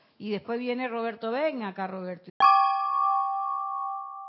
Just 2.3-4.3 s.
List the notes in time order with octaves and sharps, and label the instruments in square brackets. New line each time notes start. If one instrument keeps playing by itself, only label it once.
[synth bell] G5 C#6 D6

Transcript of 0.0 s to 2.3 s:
Y después viene Roberto, ven acá, Roberto.